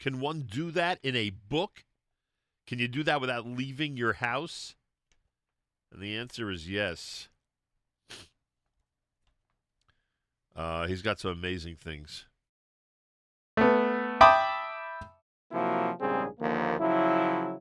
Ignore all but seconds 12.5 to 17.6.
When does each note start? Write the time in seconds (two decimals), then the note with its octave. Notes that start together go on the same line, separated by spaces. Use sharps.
13.57 A3 B3
14.21 E5 G5 A5 B5 D6 D#6
15.52 C3 F3 F#3 A#3 E4 F#4
16.00 A#1 G#2 C#3 G3 C4 G#4
16.40 D#2 D3 F3 A#3
16.79 C#3 F3 F#3 E4